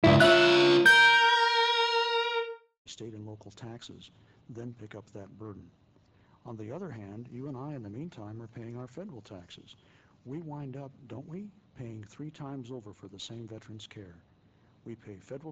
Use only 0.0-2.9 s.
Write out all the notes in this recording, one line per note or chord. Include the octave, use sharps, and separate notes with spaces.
C#2 G2 E4
F4 C#5 E5 F#6
A#4 G6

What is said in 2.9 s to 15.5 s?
state and local taxes then pick up that burden. On the other hand, you and I in the meantime are paying our federal taxes. We wind up, don't we, paying three times over for the same veteran's care. We pay federal